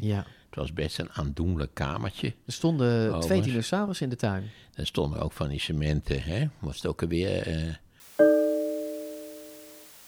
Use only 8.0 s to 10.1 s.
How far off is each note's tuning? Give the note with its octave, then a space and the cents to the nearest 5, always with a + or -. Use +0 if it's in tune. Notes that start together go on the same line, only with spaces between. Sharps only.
D#4 +0 A4 +0 D5 +20